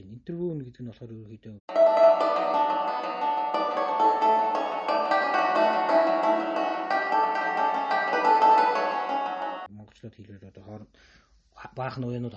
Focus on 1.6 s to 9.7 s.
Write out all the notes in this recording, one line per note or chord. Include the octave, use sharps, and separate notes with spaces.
F#3
E5
D4
E5
F#3
B3 D5
F#3
D4
F#3
B3
F#3
D4
F#3
B3 D5
F#3
C#5
D4
F#3 A4
A3 A4
F#3
C#4 C#5
F#3
A3 D5
F#3
G4
C#4
F#3 F#4
A3 F#4
F#3
C#4 E4
F#3
A3 E4
F#3
C#4 F#4
F#3
C#4 G4
C#4
A4
F#3
G4
F#3
C#4 A4
C#4
F#3 G4
F#3
B4
C#4 A4
C#4 A4
F#3 B4
F#3 C#5
C#4
C#4
F#3
F#3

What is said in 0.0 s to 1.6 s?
байна. Interwoven гэдэг нь болохоор ерөөхдөө